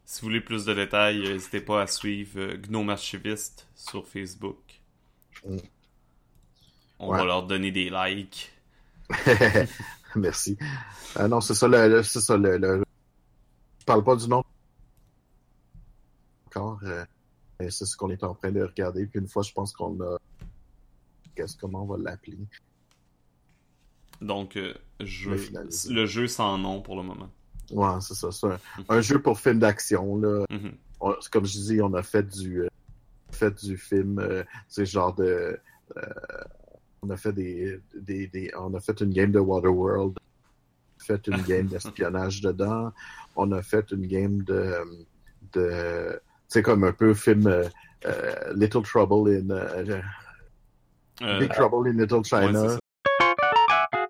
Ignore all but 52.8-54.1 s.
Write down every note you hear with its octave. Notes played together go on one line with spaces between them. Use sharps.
C#5
F4 C5 G#5 C6 C#6
D5 F#5
A4 A#5
E5 F#5 G#5 D6
F#4 G#4 F5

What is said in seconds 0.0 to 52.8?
Si vous voulez plus de détails, euh, n'hésitez pas à suivre euh, Gnome Archiviste sur Facebook. Mm. On Ouais. va leur donner des likes. Merci. Euh, non, c'est ça le, le- c'est ça le, le- Je parle pas du nom encore. euh, mais c'est ce qu'on est en train de regarder. Puis une fois, je pense qu'on a. Qu'est-ce comment on va l'appeler? Donc, euh, jeu- Le jeu sans nom pour le moment. Ouais, c'est ça. C'est un, un jeu pour film d'action là. Mhm. On- comme je dis, on a fait du euh, fait du film, euh, c'est genre de euh, on a fait des, des, des on a fait une game de Waterworld, on a fait une game d'espionnage dedans, on a fait une game de de c'est comme un peu film euh, euh, Little Trouble in euh, Euh, Big Trouble in Little China.